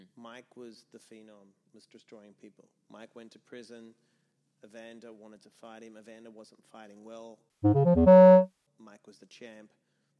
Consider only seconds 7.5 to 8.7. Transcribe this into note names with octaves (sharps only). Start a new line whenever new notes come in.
G#2
C#3
F3
E2
F#3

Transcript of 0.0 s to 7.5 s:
Mike was the phenom, was destroying people. Mike went to prison. Evander wanted to fight him. Evander wasn't fighting well.